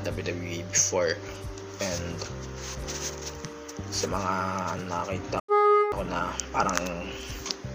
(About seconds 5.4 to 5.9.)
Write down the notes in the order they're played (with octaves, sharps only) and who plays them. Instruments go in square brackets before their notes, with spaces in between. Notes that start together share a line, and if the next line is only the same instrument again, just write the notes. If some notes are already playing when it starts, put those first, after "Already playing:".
[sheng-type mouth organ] G#4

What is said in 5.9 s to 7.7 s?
ko na parang